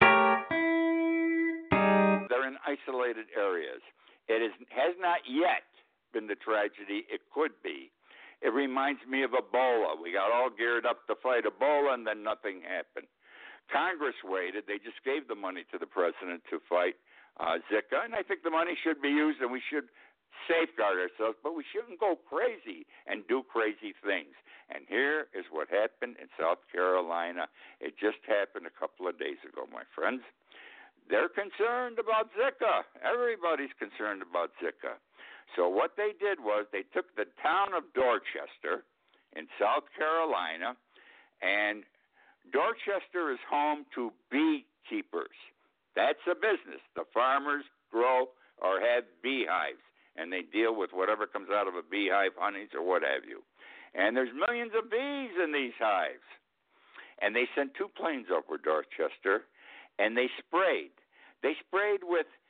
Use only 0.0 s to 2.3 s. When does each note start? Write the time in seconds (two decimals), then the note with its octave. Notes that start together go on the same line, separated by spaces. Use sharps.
0.02 A3 G4 A#4 C#5
0.51 E4
1.72 G3 D#4 G#4